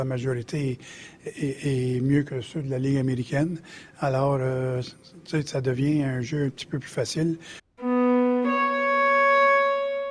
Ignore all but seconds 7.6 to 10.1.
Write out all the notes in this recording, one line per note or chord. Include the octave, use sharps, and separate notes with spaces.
B3
C#5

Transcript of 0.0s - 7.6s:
la majorité est, mieux que ceux de la Ligue américaine. Alors, euh, ça devient un jeu un petit peu plus facile.